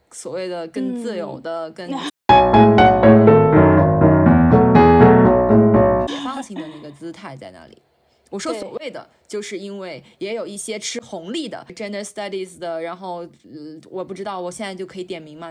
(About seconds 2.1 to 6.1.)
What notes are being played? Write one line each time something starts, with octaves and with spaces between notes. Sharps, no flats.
B1 G#5
A2 G#3 G#5
B1 F#5
A2 G#3 C#5
G#1 A4
F#2 D#3
G#1
F#2 D#3
E2
B2 F#3 A3
E2 G#4
B2 F#3 A3
B1
A2 G#3
B1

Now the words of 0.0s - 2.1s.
所谓的更自由的、更解